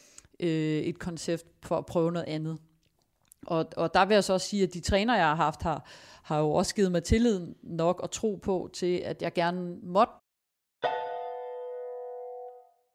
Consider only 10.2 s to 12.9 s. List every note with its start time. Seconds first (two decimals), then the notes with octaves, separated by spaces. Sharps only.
10.84 B4 D#5 F5 F#5 A5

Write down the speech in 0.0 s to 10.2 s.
øh, et koncept for at prøve noget andet. Og, og der vil jeg så også sige, at de træner, jeg har haft, har, har jo også givet mig tillid nok og tro på til, at jeg gerne måtte